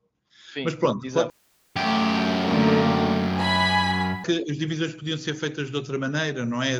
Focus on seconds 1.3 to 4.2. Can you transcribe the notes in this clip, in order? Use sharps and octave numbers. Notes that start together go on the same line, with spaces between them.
F#2 A3 G4
D3 A3 A#3
G#5 B5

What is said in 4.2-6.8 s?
claro que as divisões podiam ser feitas de outra maneira, não é?